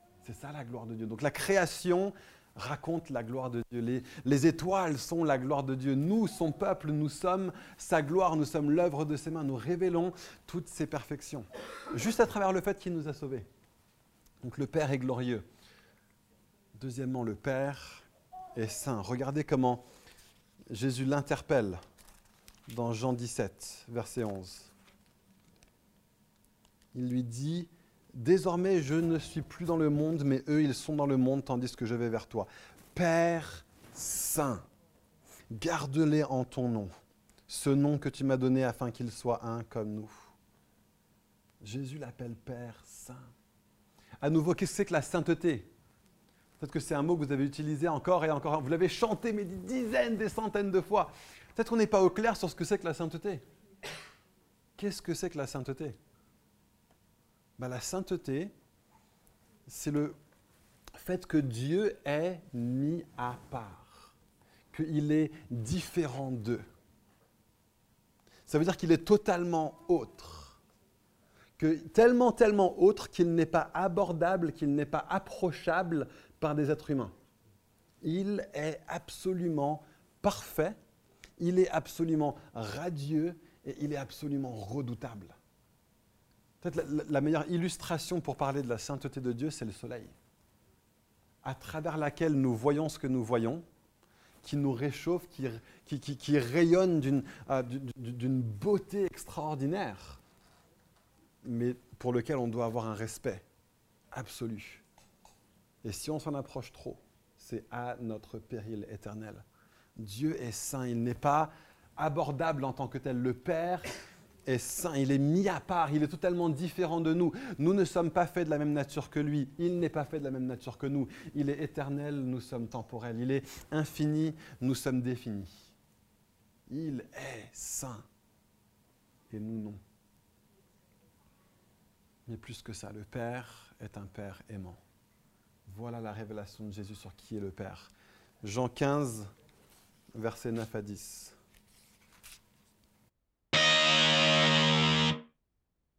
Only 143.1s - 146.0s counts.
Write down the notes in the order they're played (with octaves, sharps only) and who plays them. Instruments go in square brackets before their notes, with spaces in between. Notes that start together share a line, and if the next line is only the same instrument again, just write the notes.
[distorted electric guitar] D#2 D#5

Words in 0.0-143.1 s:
C'est ça la gloire de Dieu. Donc la création raconte la gloire de Dieu. Les, étoiles sont la gloire de Dieu. Nous, son peuple, nous sommes sa gloire, nous sommes l'œuvre de ses mains. Nous révélons toutes ses perfections, juste à travers le fait qu'il nous a sauvés. Donc le Père est glorieux. Deuxièmement, le Père est saint. Regardez comment Jésus l'interpelle dans Jean 17, verset 11. Il lui dit, Désormais, je ne suis plus dans le monde, mais eux, ils sont dans le monde, tandis que je vais vers toi. Père Saint, garde-les en ton nom, ce nom que tu m'as donné afin qu'ils soient un comme nous. Jésus l'appelle Père Saint. À nouveau, qu'est-ce que c'est que la sainteté? Peut-être que c'est un mot que vous avez utilisé encore et encore. Vous l'avez chanté, mais des dizaines, des centaines de fois. Peut-être qu'on n'est pas au clair sur ce que c'est que la sainteté. Qu'est-ce que c'est que la sainteté? Ben, La sainteté, c'est le fait que Dieu est mis à part, qu'il est différent d'eux. Ça veut dire qu'il est totalement autre, que tellement, tellement autre qu'il n'est pas abordable, qu'il n'est pas approchable par des êtres humains. Il est absolument parfait, il est absolument radieux et il est absolument redoutable. Peut-être la, meilleure illustration pour parler de la sainteté de Dieu, c'est le soleil, à travers laquelle nous voyons ce que nous voyons, qui nous réchauffe, qui, rayonne euh, d'une beauté extraordinaire, mais pour lequel on doit avoir un respect absolu. Et si on s'en approche trop, c'est à notre péril éternel. Dieu est saint, il n'est pas abordable en tant que tel. Le Père est saint, il est mis à part, il est totalement différent de nous. Nous ne sommes pas faits de la même nature que lui, il n'est pas fait de la même nature que nous. Il est éternel, nous sommes temporels. Il est infini, nous sommes définis. Il est saint et nous non. Mais plus que ça, le Père est un Père aimant. Voilà la révélation de Jésus sur qui est le Père. Jean 15, versets 9 à 10.